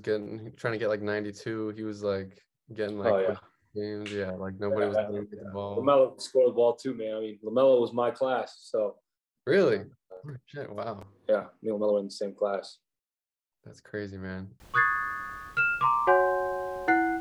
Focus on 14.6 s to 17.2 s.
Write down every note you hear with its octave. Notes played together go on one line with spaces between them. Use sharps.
C#6 D#6 F#6 G#6 A6 C7
F6 E7
A#5 C6 D6
F#4 C#5 F#5 G#5 C6 G6
E4 F#5 F#6 C7